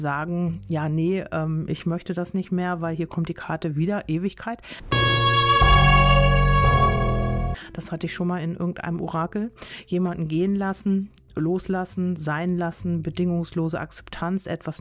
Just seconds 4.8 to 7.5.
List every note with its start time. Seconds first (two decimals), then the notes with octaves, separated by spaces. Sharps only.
4.92 A#2 C#5
5.61 F#1
6.63 E1